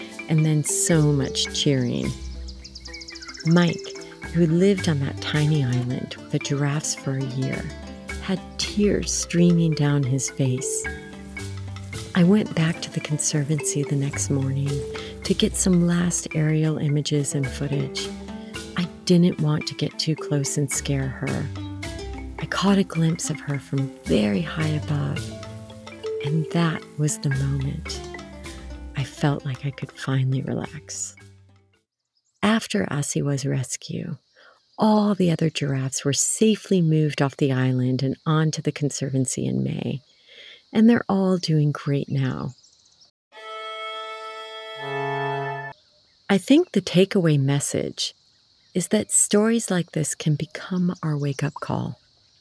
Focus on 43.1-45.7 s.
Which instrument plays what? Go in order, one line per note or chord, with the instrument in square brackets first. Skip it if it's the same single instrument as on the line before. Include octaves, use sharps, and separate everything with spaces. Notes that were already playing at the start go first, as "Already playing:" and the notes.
[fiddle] A4 E5
[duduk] C#3 [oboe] A5